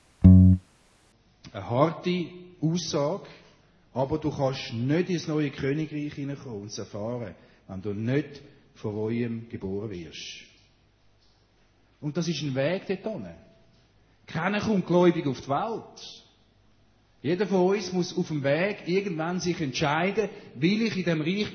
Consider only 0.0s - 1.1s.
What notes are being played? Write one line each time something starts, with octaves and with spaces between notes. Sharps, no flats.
F#2